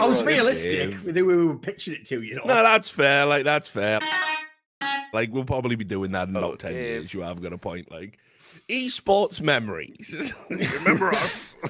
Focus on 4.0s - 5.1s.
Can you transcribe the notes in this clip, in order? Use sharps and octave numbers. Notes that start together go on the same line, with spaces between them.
D#4
F#4
D#4
C#4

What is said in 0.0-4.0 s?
I was realistic We were pitching it to, you know. No, that's fair. Like that's fair.